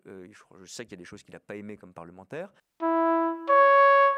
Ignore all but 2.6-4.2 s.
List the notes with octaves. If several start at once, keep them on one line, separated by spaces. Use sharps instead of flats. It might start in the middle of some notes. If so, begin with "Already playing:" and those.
E4
C#5